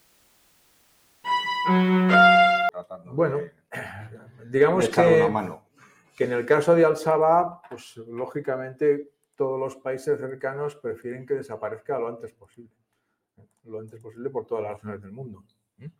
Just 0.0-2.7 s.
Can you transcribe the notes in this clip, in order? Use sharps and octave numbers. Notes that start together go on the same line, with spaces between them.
B5
F#3
F5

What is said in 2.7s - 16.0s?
tratando bueno, digamos que, una mano. que en el caso de Al-Shabaab, pues lógicamente todos los países cercanos prefieren que desaparezca lo antes posible, lo antes posible por todas las zonas del mundo.